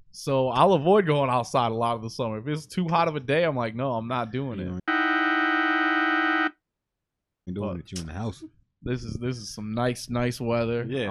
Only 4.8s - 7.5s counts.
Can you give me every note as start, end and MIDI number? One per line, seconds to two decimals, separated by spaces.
4.88 6.47 63
4.88 6.47 64
4.88 6.47 78
4.88 6.47 79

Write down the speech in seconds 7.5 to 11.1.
ain't But doing it. You in the house. This is this is some nice, nice weather. Yeah.